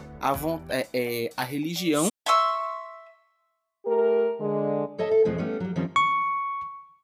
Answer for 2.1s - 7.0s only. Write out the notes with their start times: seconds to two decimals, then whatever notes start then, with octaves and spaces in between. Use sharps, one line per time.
2.26 E5 C6 C#6 E6
3.86 A3 G4 A#4
4.39 D3 G#3
4.98 A4 C#5 D#5 E5 A5
5.11 A4
5.25 E2 B2 F3 G#3 A3 C4
5.38 G3 A3 B3 C#4
5.60 F#3 G3
5.75 F#2 D#3 F3 G3 C4 C#4
5.96 C#6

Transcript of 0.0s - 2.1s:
a, von- é, é, a religião.